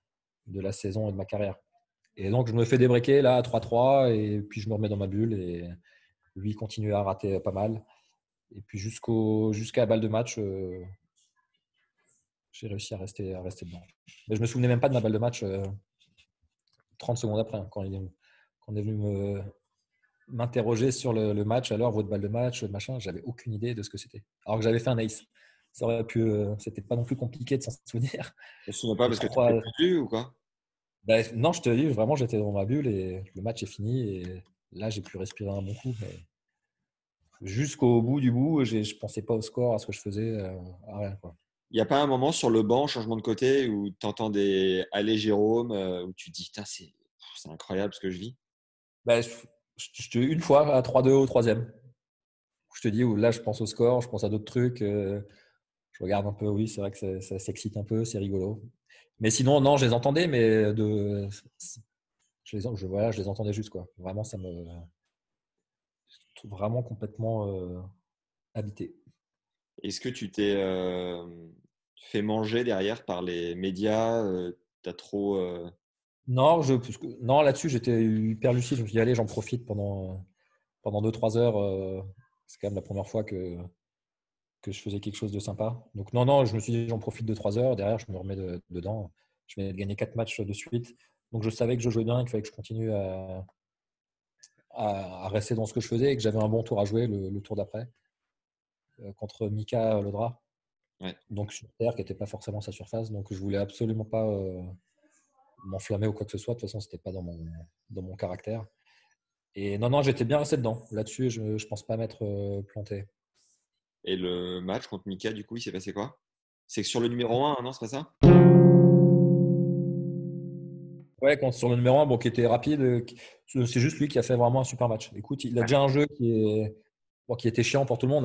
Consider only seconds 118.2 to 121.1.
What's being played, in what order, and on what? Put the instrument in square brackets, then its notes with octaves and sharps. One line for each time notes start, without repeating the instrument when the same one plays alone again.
[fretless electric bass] C#3 F3 F#3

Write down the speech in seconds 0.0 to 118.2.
de la saison et de ma carrière. Et donc, je me fais débreaker là à 3-3 et puis je me remets dans ma bulle et lui continue à rater pas mal. Et puis jusqu'à la balle de match, euh, j'ai réussi à rester, à rester dedans. Mais je me souvenais même pas de ma balle de match 30 euh, secondes après, hein, quand, il, quand on est venu m'interroger sur le, match, alors votre balle de match, machin, j'avais aucune idée de ce que c'était. Alors que j'avais fait un ace. Ça aurait pu, euh, c'était pas non plus compliqué de s'en souvenir. Je ne souviens pas parce que tu as plus ou quoi? Ben, Non, je te dis, vraiment, j'étais dans ma bulle et le match est fini et là, j'ai pu respirer un bon coup. Jusqu'au bout du bout, je ne pensais pas au score, à ce que je faisais, euh, à rien. Quoi. Il n'y a pas un moment sur le banc, changement de côté, où tu entends des Allez Jérôme, euh, où tu te dis c'est, incroyable ce que je vis bah, je, Une fois à 3-2 au troisième. Je te dis, où là je pense au score, je pense à d'autres trucs. Euh, je regarde un peu, oui, c'est vrai que ça, s'excite un peu, c'est rigolo. Mais sinon, non, je les entendais, mais de, je les, je, voilà, je les entendais juste. Quoi. Vraiment, ça me. Vraiment complètement euh, habité. Est-ce que tu t'es euh, fait manger derrière par les médias euh, T'as trop euh, Non, là-dessus j'étais hyper lucide. Je me suis dit allez, j'en profite pendant pendant deux trois heures. c'est quand même la première fois que je faisais quelque chose de sympa. Donc non, non, je me suis dit j'en profite de trois heures. Derrière, je me remets dedans. Je vais gagner quatre matchs de suite. Donc je savais que je jouais bien, qu'il fallait que je continue à, rester dans ce que je faisais et que j'avais un bon tour à jouer le tour d'après. Euh, contre Mika Lodra. Ouais. Donc sur terre, qui n'était pas forcément sa surface. Donc je voulais absolument pas euh, m'enflammer ou quoi que ce soit. De toute façon, c'était pas dans mon, dans mon caractère. Et non, non, j'étais bien resté dedans. Là-dessus, je ne pense pas m'être euh, planté. Et le match contre Mika, du coup, il s'est passé quoi? C'est que sur le numéro 1, non, c'est pas ça?